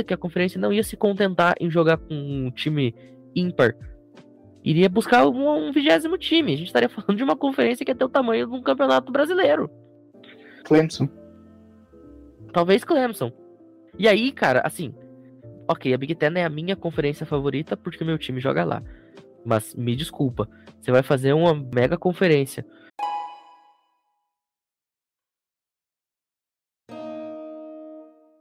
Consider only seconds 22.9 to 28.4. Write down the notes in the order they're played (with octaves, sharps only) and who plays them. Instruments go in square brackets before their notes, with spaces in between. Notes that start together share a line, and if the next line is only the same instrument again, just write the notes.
[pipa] G#5 B5
[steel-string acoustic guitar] A#3 D#4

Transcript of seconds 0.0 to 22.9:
que a conferência não ia se contentar em jogar com um time ímpar. Iria buscar um, vigésimo time. A gente estaria falando de uma conferência que é ter o tamanho de um campeonato brasileiro. Clemson. Talvez Clemson. E aí, cara, assim, ok, a Big Ten é a minha conferência favorita porque meu time joga lá. Mas me desculpa, você vai fazer uma mega conferência